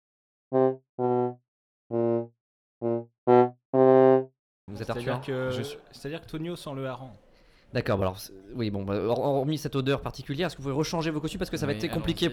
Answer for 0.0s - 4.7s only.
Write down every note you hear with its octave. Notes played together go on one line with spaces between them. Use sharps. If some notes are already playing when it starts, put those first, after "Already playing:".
C3
B2
A#2
A#2
B2
C3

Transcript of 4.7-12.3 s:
Vous êtes Arthur C'est-à-dire que, Je suis- c'est-à-dire que Tonio sent le hareng. D'accord, bon alors, c'est- oui, bon, bah, hor- hormis cette odeur particulière, est-ce que vous pouvez rechanger vos costumes? Parce que ça va Oui, être compliqué allons-y.